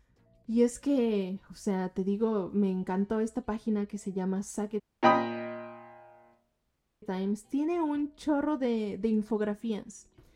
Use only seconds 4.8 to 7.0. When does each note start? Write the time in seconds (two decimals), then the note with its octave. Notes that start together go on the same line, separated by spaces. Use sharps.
5.03 A#2 D#5 G5 B5 D#6